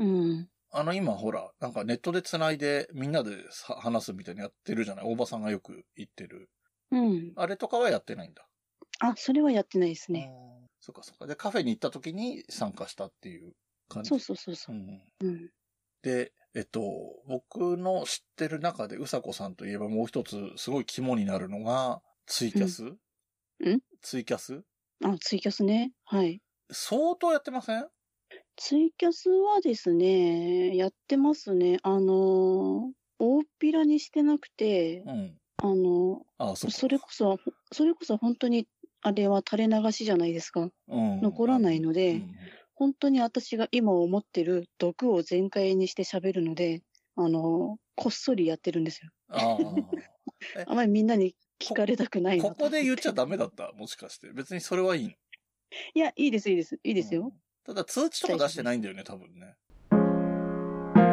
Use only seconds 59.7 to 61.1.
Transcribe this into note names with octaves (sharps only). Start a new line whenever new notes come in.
F3 G#3 C#4
F3 A#3 F4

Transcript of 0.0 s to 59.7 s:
うん。あの今ほら、なんかネットで繋いでみんなでさ話すみたいなやってるじゃない？大場さんがよく言ってる。うん。あれとかはやってないんだ？あ、それはやってないですね。そっかそっか。で、カフェに行った時に参加したっていう感じ？そうそうそうそうう。ん。うん。で、えっと、僕の知ってる中でうさこさんといえばもう一つすごい肝になるのが、ツイキャス、ん？ツイキャス？あ、ツイキャスね。はい。相当やってません？ツイキャスはですね、やってますね。あの、大っぴらにしてなくて、うん。あの、ああ、そ。それこそ、それこそ本当に、あれは垂れ流しじゃないですか。うん。残らないので、うん本当に私が今思ってる毒を全開にして喋るので、あの、こっそりやってるんですよ。ああまりみんなに聞かれたくなあ。いなここで言っちゃダメだった？もしかして。別にそれはいいの？いいや、いいです、いいです。いいですよ。。ただ通知とか出してないんだよね、多分ね。